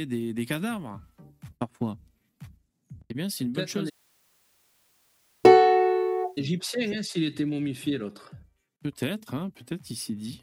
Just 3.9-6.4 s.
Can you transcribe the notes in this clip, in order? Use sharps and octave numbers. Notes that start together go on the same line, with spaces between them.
F#4 A4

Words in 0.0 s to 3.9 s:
des, des cadavres, parfois. Eh bien, c'est une bonne Peut-être un chose.